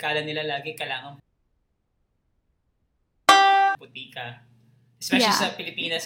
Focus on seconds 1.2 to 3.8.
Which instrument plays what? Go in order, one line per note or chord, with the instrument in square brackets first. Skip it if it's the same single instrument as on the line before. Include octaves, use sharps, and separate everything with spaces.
[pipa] G4